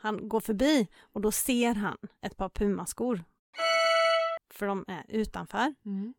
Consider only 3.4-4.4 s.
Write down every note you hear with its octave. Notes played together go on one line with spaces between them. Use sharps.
E5 F#6 C#7